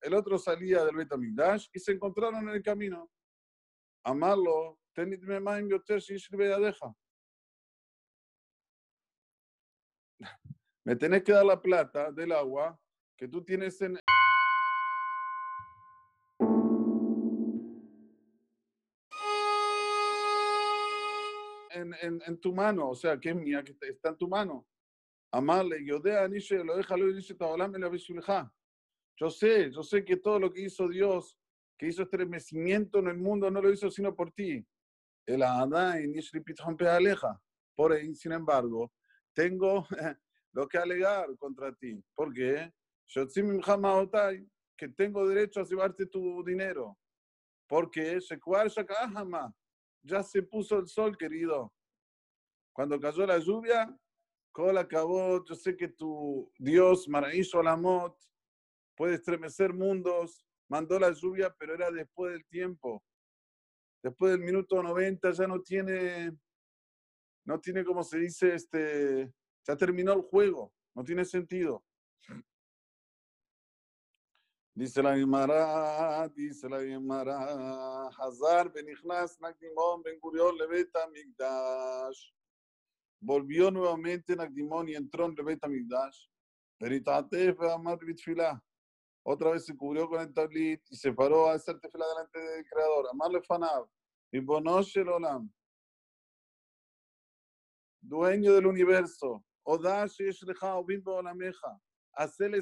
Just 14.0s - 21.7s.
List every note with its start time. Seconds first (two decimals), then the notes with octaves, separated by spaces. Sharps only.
14.08 C6 F#6 C#7
16.40 A3 A#3 D4 E4 F4 G4
19.16 G#4 D#6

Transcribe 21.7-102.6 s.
en, en, tu mano, o sea, que es mía, que está en tu mano. Amarle, yo lo deja, lo dice, la Yo sé, yo sé que todo lo que hizo Dios, que hizo estremecimiento en el mundo, no lo hizo sino por ti. El Adán, aleja. Por ahí, sin embargo, tengo lo que alegar contra ti. ¿Por qué? Que tengo derecho a llevarte tu dinero. Porque ya se puso el sol, querido. Cuando cayó la lluvia, Col acabó. Yo sé que tu Dios, Maraíso Alamot, puede estremecer mundos. Mandó la lluvia, pero era después del tiempo. Después del minuto 90 ya no tiene, no tiene como se dice, este, ya terminó el juego. No tiene sentido. Dice la Gemara, dice la Gemara, Hazar benichnas Nagdimon ben Gurion leveta migdash. Volvió nuevamente Nagdimon y entró en leveta migdash. Veritatef amar bitfila. Otra vez se cubrió con el tablit y se paró a hacer tefila delante del Creador. Amarle fanab. El olam. Dueño del universo. Odash es leja o bimbo meja. Hacerle